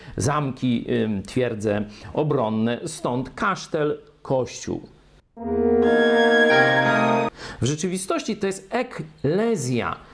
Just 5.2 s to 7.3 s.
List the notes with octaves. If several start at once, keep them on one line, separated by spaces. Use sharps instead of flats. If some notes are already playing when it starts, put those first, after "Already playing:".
E2 A#3 B3 A#4
D#4 F5 G#6
C3 A#4 G5
A3 A#4 D#6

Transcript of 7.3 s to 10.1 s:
W rzeczywistości to jest eklezja,